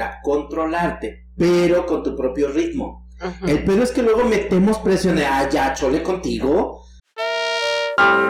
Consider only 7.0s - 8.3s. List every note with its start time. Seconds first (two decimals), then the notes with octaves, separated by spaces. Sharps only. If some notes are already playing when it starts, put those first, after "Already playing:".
7.19 A#4 E5
7.61 D5
7.98 A2 G3 C4 G4 F6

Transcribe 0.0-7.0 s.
a controlarte, pero con tu propio ritmo. El pedo es que luego metemos presión de, ah, ya, chole contigo.